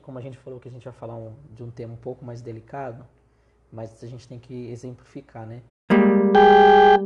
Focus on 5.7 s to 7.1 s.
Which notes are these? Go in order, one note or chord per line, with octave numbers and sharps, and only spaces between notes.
G3 G#3 A#3
G#4 G5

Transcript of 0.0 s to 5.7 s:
Como a gente falou que a gente vai falar um- de um tema um pouco mais delicado, mas a gente tem que exemplificar, né?